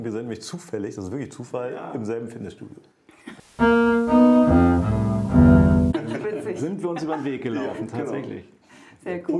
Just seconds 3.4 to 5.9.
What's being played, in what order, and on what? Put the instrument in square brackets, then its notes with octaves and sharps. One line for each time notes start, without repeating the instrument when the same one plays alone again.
[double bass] A#3
B3 D#4
F2
C2 A2
G1 E2